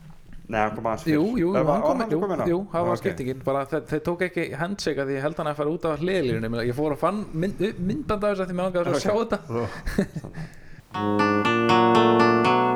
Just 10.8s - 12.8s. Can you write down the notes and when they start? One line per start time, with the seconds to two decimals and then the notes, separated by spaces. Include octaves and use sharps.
10.94 G#2 F#3
11.19 D4
11.45 A#2 D4
11.69 F#3
11.95 A3
12.19 D4
12.44 B2 F#3